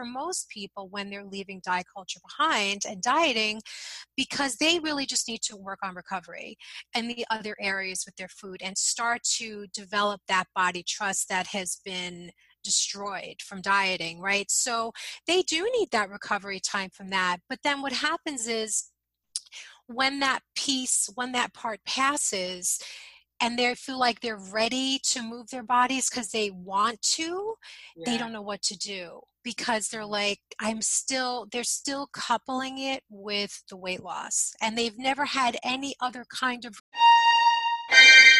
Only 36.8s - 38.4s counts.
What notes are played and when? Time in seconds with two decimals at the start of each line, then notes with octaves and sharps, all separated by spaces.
36.97 A#5
37.92 G6 A#6 C7 D7